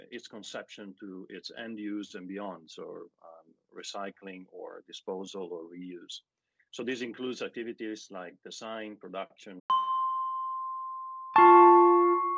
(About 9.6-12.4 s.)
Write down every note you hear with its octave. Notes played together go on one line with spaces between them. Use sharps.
C6
F4 A5 C#6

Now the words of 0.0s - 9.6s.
its conception to its end use and beyond, so um, recycling or disposal or reuse. So this includes activities like design, production,